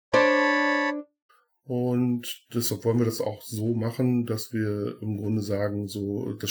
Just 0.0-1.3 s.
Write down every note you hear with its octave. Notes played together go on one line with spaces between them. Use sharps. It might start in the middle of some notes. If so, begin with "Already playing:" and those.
D4 C5 C#5 A5 B5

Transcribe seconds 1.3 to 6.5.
Und deshalb wollen wir das auch so machen, dass wir im Grunde sagen, so, das